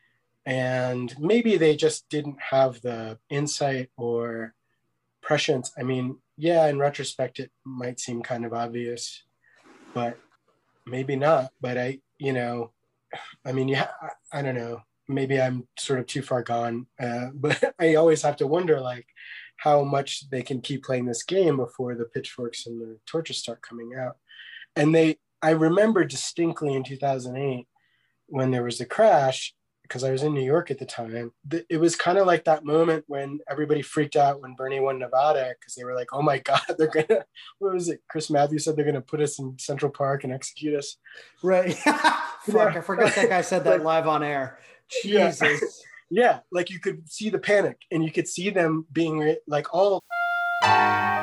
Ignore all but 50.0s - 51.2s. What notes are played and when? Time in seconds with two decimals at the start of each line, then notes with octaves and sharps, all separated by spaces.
50.11 F5
50.62 G#2 F#4 A#4 D#5 G5 A5 B5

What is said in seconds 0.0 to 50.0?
and maybe they just didn't have the insight or prescience, I mean, yeah, in retrospect, it might seem kind of obvious, but maybe not. But I, you know, I mean, yeah, I, I don't know. Maybe I'm sort of too far gone, uh, but I always have to wonder, like, how much they can keep playing this game before the pitchforks and the torches start coming out. And they, I remember distinctly in 2008 when there was the crash, because I was in New York at the time. It was kind of like that moment when everybody freaked out when Bernie won Nevada because they were like, "Oh my God, they're gonna." What was it? Chris Matthews said they're gonna put us in Central Park and execute us. Right. Fuck! I forgot that guy said that live on air. Jesus. Yeah. yeah, like you could see the panic, and you could see them being like all